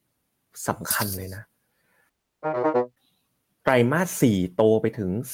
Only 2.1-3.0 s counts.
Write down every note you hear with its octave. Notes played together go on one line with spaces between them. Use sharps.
D#3
B2
D#3
B2